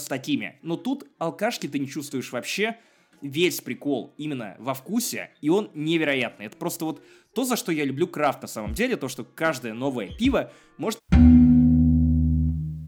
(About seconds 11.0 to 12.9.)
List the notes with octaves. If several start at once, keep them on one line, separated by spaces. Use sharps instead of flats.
D#2 B3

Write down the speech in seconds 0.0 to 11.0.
с такими. Но тут алкашки ты не чувствуешь вообще, весь прикол именно во вкусе, и он невероятный. Это просто вот то, за что я люблю крафт на самом деле, то, что каждое новое пиво может